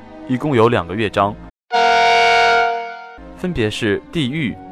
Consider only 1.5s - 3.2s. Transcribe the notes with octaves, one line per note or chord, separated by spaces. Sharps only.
A#4 F5 F#5